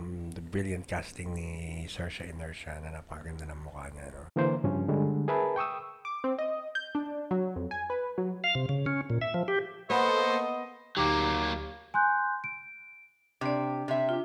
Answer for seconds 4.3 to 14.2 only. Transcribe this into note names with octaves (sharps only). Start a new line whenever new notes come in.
D3 E3 A#3 A#4 C5
G2 C#3 F3 C#4
D3 G3 G#3
G#4 A#4 B4 E5 A5 B5
G5 C#6 D#6 E6
D6
C4
D#5
G6
D4
F#3
F2
G#5
B4
F#3
F5
C3
C#3
C#4
A#2
E5
F3
G4
A#3 B3 A4 C5 D#5 C#6
D2 F#3 A#3 D#4 G4 A#5 D6
G#5 C6 F#6 G6
D7
C3 D4 D5
C3 E5
D4 F4